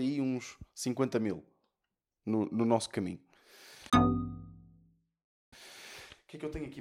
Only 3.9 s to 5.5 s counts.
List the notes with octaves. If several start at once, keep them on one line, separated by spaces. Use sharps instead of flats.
A1 G2 B3 D#6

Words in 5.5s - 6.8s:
O que é que eu tenho aqui